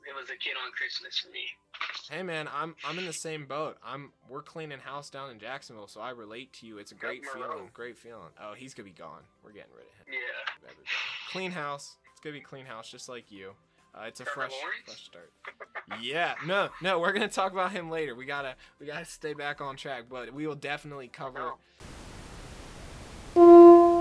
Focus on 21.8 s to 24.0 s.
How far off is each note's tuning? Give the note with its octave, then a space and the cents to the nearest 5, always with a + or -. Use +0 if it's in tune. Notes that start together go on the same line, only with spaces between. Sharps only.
F4 -25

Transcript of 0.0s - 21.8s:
It was a kid on Christmas for me. Hey man, I'm I'm in the same boat. I'm we're cleaning house down in Jacksonville, so I relate to you. It's a great feeling. Great feeling. Oh, he's gonna be gone. We're getting rid of him. Yeah. Clean house. Gonna be clean house, just like you. Uh, it's a fresh fresh start. Yeah, no, no, we're gonna talk about him later. We gotta we gotta stay back on track, but we will definitely cover No.